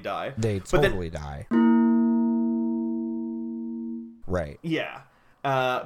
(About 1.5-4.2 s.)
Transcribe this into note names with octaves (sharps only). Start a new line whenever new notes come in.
A#3 E4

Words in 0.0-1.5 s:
die. they But then- totally die.